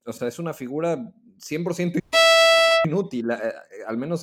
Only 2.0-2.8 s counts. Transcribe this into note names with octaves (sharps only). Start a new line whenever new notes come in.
E5